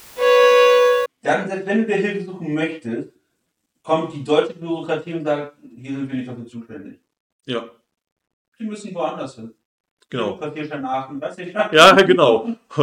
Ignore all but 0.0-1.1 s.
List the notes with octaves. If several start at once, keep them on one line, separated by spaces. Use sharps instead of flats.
B4 C#5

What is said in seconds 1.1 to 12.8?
dann, selbst wenn du dir Hilfe suchen möchtest, kommt die deutsche Bürokratie und sagt, hier sind wir nicht dafür zuständig. Ja, Die müssen woanders hin. genau. Quartierschein Aachen, weißt du? Ja, genau.